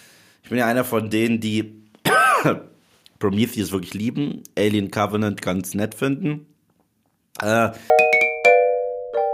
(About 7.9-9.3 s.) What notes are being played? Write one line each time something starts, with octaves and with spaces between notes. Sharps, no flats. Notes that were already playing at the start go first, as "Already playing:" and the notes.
Already playing: A#4 D#5 F#5
D#7
C#7
D7
B4 D5 F5 D7
A#4 D5 G5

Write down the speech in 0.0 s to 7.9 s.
Ich bin ja einer von denen, die Prometheus wirklich lieben, Alien Covenant ganz nett finden. Äh,